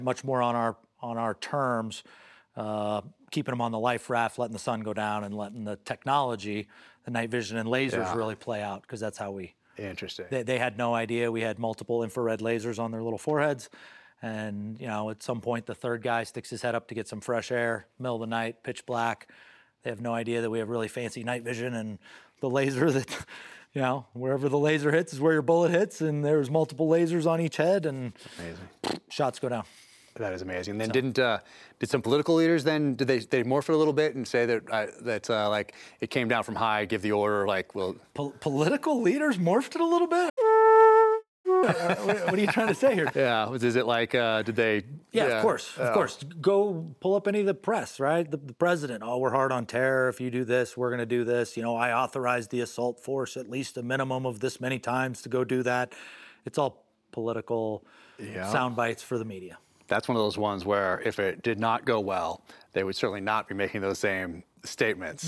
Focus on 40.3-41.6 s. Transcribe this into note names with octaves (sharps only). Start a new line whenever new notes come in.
C5
A4
F#4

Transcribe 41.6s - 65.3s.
Or- or what what are you trying to say here? yeah was is it like uh, did they Yeah, of course, of uh, course. Go pull up any of the press, right? The, the president. Oh, we're hard on terror. If you do this, we're going to do this. You know, I authorized the assault force at least a minimum of this many times to go do that. It's all political Yeah. sound bites for the media. That's one of those ones where if it did not go well, they would certainly not be making those same statements.